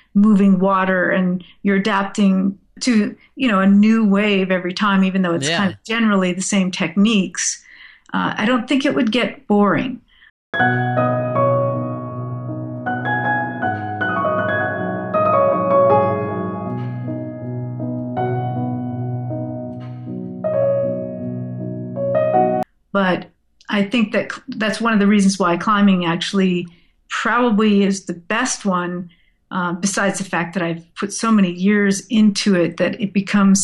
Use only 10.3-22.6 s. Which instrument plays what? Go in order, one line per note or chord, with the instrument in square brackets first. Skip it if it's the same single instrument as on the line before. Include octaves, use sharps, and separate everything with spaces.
[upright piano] G#6
B2 F#5 F#6
B3 D#4 D#5 D#6
B2 C#5 C#6
B3 D#4
B2
B3 D#4
B2 F#5 F#6
G#5 G#6
B3 D#4 G#5 G#6
G#2 F#5 F#6
F#3 D#4 F#6
D#6
C#6
D#5 D#6
G#2 F#6
G#6
F#5 F#6
F#3 D#4
G#2 D#5 D#6
D#6
C#5 C#6
F#3 D#4 C#5 C#6
C#5 C#6
G#2 G#4 G#5
F#3 D#4
B2
B3 D#4
B2
B3 D#4
B2 F#4 F#5
B3 D#4
B2
B3 D#4
B2
F#3 B3 D#4
B2 D#5
C#5
D#5
F#3 B3 D#4
B2
F#3 B3 D#4
B2 C#5
D#5
F#3 B3 D#4 F#4 F#5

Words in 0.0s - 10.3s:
moving water and you're adapting to, you know, a new wave every time, even though it's yeah. kind of generally the same techniques. Uh, I don't think it would get boring,